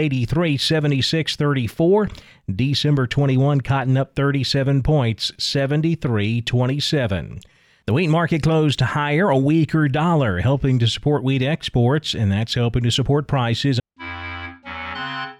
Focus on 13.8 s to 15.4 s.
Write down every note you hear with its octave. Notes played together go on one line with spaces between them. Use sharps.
F2 E4
E2 F#3 C#4
C#3 C4 C6 F#6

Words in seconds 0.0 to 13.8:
83, 76.34. December 21 cotton up 37 points, 73.27. The wheat market closed higher, a weaker dollar, helping to support wheat exports, and that's helping to support prices